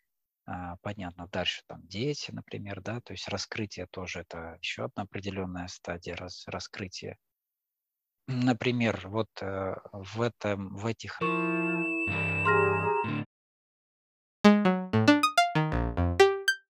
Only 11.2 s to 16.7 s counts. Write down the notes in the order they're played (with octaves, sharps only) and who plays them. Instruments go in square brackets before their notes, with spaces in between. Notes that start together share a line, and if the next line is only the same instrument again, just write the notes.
[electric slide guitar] F3 [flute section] E4 [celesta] A#4 C#6 [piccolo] E7
[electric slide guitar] G2 E3 G3
[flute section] G4 G#4 A#5 [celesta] C6 F6 A#6
[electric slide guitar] A2 D3
[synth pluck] G#3
F#3
A2
D4
D#6
F5
D#3
A#1
F2
G4
G6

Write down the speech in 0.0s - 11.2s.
а, понятно, дальше там дети, например, да, то есть раскрытие тоже это еще одна определенная стадия раз, раскрытия. Например, вот э, в, этом, в этих